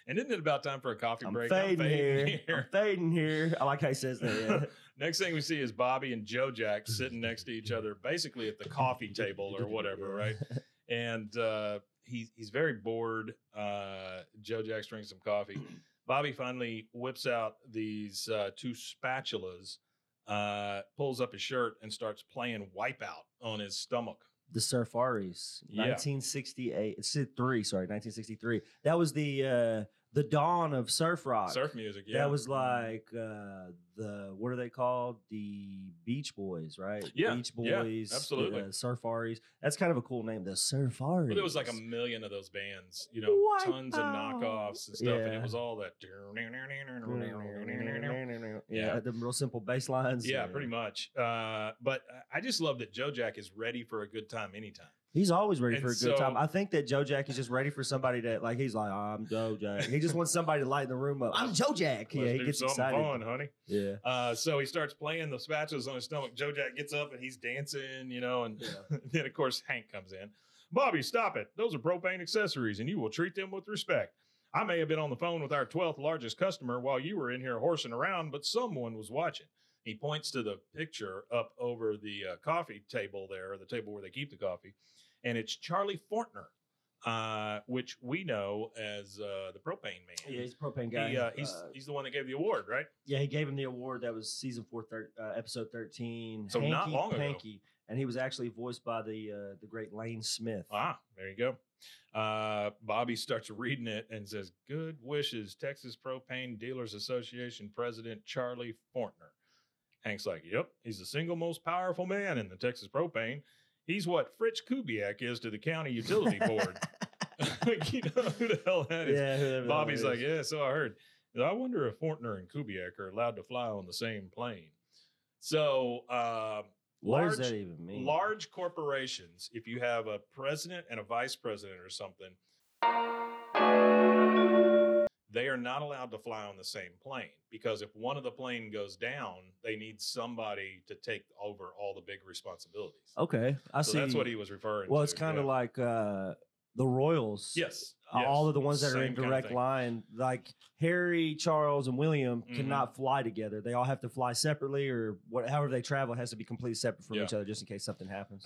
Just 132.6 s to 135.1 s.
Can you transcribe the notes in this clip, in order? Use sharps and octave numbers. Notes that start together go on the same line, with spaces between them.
A#3
A3 D4 F#4 G#4 B4 D#5
F4 D5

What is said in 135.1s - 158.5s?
they are not allowed to fly on the same plane because if one of the plane goes down, they need somebody to take over all the big responsibilities. Okay, I so see. that's what he was referring to. Well, to. it's kind of yeah. like uh, the Royals. yes, Uh, yes. all of the ones that are in Same kind of direct line, like Harry, Charles, and William, Mhm. cannot fly together. They all have to fly separately, or what, however they travel has to be completely separate from Yeah. each other, just in case something happens.